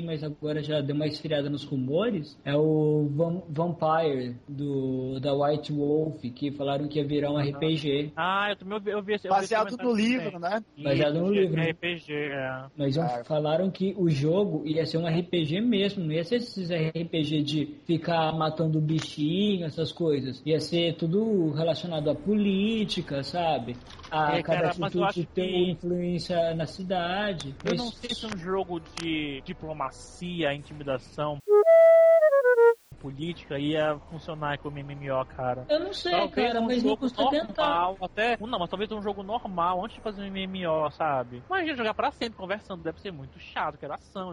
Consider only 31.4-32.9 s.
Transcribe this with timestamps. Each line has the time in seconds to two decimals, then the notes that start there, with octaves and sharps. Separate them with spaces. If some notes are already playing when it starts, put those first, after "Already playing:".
31.49 G#4
31.65 E5
32.20 D#5
32.31 C#5
32.43 B4
32.56 A#4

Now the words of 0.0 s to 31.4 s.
mas agora já deu uma esfriada nos rumores, é o Vam- Vampire do, da White Wolf, que falaram que ia virar um RPG. Ah, eu também ouvi, eu vi esse Baseado no livro, também. né? Baseado no livro. é RPG, é. Mas falaram que o jogo ia ser um RPG mesmo, não ia ser esses RPG de ficar matando bichinho, essas coisas. Ia ser tudo relacionado à política, sabe? A É, cada cara, atitude ter que- influência na cidade. Eu Mas- não sei se um jogo de diplomacia, intimidação,